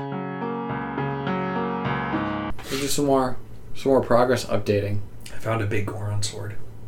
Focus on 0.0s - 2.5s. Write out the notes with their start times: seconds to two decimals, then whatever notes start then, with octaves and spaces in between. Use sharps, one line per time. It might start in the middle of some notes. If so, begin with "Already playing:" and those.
Already playing: C#3
0.12 F#3
0.41 A#3
0.69 C#2
0.98 C#3
1.27 F#3
1.55 A#3
1.85 C#2
2.13 G#2